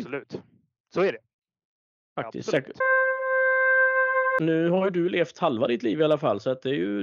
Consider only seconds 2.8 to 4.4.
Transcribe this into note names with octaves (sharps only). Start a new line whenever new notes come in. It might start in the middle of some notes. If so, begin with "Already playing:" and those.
Already playing: C5
C5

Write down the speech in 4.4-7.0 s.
Nu har du levt halva ditt liv i alla fall så att det är ju,